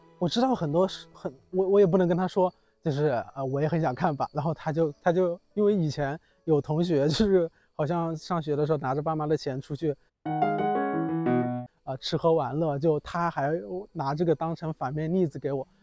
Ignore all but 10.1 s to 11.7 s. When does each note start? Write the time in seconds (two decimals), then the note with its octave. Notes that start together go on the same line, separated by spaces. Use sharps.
10.25 D#3 F#5
10.42 G#3 F5
10.58 G#3 F#5
10.75 C#4
10.93 E3
11.09 E3
11.26 B2
11.42 B2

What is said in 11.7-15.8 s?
啊吃喝玩乐，就他还拿这个当成反面例子给我。